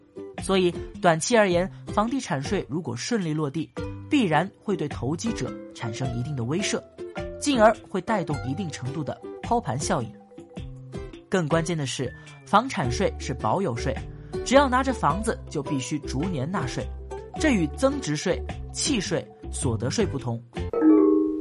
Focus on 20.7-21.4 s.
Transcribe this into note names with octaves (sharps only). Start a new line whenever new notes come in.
A#4
D#4
G#4
G4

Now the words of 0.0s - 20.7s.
所以，短期而言，房地产税如果顺利落地，必然会对投机者产生一定的威慑，进而会带动一定程度的抛盘效应。更关键的是，房产税是保有税，只要拿着房子就必须逐年纳税，这与增值税、契税、所得税不同。